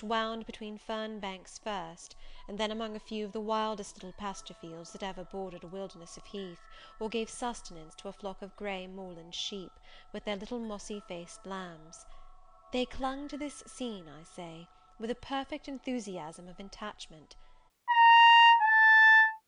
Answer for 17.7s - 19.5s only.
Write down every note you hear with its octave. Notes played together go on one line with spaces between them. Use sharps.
A#5
A5